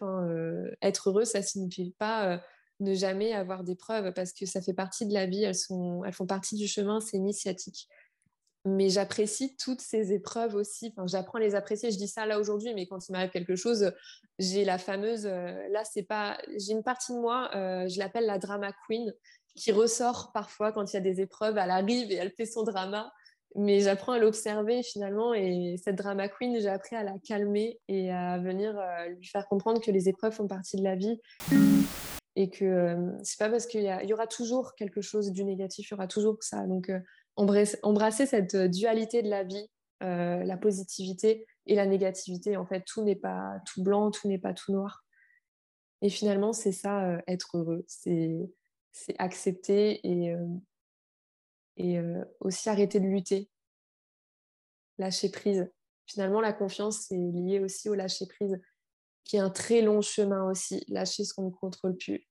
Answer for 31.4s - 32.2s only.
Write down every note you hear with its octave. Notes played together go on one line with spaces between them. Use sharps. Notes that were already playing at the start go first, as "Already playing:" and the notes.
E3 F#3 G#3 C#4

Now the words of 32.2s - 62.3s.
et que euh, c'est pas parce qu'il y, aura toujours quelque chose du négatif, il y aura toujours ça. Donc euh, embrasser, cette dualité de la vie, la positivité et la négativité. En fait, tout n'est pas tout blanc, tout n'est pas tout noir. Et finalement, c'est ça, être heureux. C'est accepter et, aussi arrêter de lutter lâcher prise. Finalement, la confiance, c'est lié aussi au lâcher prise, qui est un très long chemin aussi, lâcher ce qu'on ne contrôle plus.